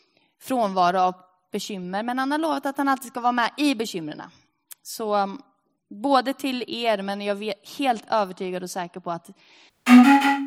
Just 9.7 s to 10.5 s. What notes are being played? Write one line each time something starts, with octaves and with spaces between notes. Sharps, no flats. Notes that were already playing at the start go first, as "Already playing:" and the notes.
B3
C#4
C#4